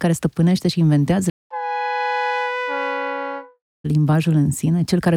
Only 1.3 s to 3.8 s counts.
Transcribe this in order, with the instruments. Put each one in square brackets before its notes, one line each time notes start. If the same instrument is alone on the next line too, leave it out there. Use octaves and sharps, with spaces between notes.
[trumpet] B4 [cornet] G#5
[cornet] C#4